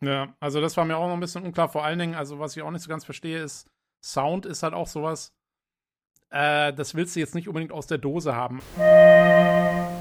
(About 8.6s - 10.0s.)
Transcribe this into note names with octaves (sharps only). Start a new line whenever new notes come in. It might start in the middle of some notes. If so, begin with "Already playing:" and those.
F3 D#5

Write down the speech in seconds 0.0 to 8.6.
Ja, also das war mir auch noch ein bisschen unklar. Vor allen Dingen, also was ich auch nicht so ganz verstehe, ist, Sound ist halt auch sowas, äh, das willst du jetzt nicht unbedingt aus der Dose haben.